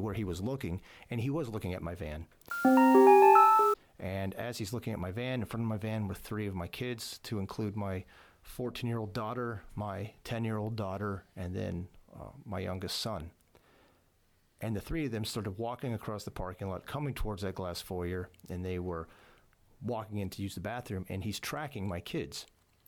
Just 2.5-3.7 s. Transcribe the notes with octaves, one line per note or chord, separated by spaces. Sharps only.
F6
C4
A#5
G4
G#5
A5
E6
G#4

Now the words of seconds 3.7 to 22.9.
And as he's looking at my van, in front of my van were three of my kids, to include my 14 year old daughter, my 10 year old daughter, and then uh, my youngest son. And the three of them started walking across the parking lot, coming towards that glass foyer, and they were walking in to use the bathroom, and he's tracking my kids.